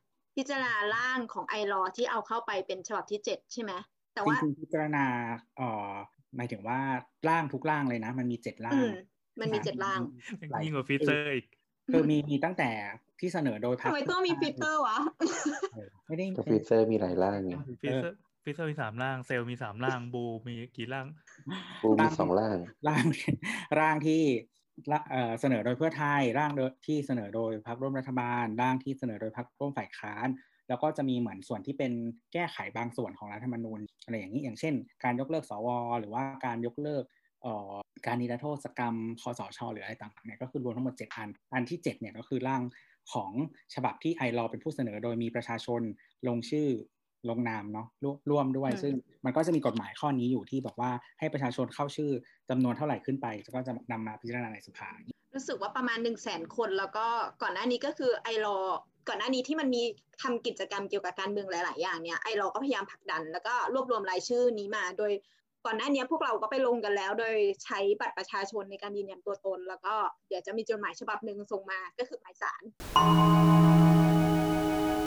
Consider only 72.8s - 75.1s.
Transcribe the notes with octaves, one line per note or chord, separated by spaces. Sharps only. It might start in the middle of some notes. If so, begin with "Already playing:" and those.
E3 D#4 G#4 F#5 C6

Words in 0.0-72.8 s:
พิจารณาร่างของ iLaw ที่เอาเข้าไปเป็นฉบับที่เจ็ดใช่ไหม แต่ว่าจริงๆพิจารณาเอ่อหมายถึงว่าร่างทุกร่างเลยนะ มันมีเจ็ดร่าอืงมมันมีเจ็ดร่างหลายยิ่งกว่าฟรีเซอร์อีกคือมีมีตั้งแต่ที่เสนอโดยพรรค ทำไมต้องมีฟรีเซอร์วะเออไม่ได้ก็ฟรีเซอร์มีหลายร่างไงฟรีเซอร์ฟรีเซอร์มีสามร่างเซลล์มีสามร่างบูมีกี่ร่างบูมีสองร่างร่างร่างที่ละเอ่อเสนอโดยเพื่อไทยร่างโดยที่เสนอโดยพรรคร่วมรัฐบาล ร่างที่เสนอโดยพรรคร่วมฝ่ายค้านแล้วก็จะมีเหมือนส่วนที่เป็นแก้ไขบางส่วนของรัฐธรรมนูญอะไรอย่างนี้อย่างเช่น การยกเลิกสวหรือว่าการยกเลิกเอ่อ การนิรโทษกรรมคอสชหรืออะไรต่างๆเนี่ยก็คือรวมทั้งหมด 7 อัน อันที่ 7 เนี่ยก็คือร่าง ของฉบับที่ไอรอเป็นผู้เสนอ โดยมีประชาชนลงชื่อลงนามเนาะร่วมร่วมด้วยอืมซึ่งมันก็จะมีกฎหมายข้อนี้อยู่ที่บอกว่าให้ประชาชนเข้าชื่อจำนวนเท่าไหร่ขึ้นไปก็จะนำมาพิจารณาในสภารู้สึกว่าประมาณหนึ่งแสนคนแล้วก็ก่อนหน้านี้ก็คือไอรอก่อนหน้านี้ที่มันมีทำกิจกรรมเกี่ยวกับการเมืองหลาย ๆ อย่างเนี่ยไอรอก็พยายามผลักดัน แล้วก็รวบรวมรายชื่อนี้มา โดยก่อนหน้านี้พวกเราก็ไปลงกันแล้ว โดยใช้บัตรประชาชนในการยืนยันตัวตน แล้วก็เดี๋ยวจะมีจดหมายฉบับหนึ่งส่งมาก็คือหมายสาร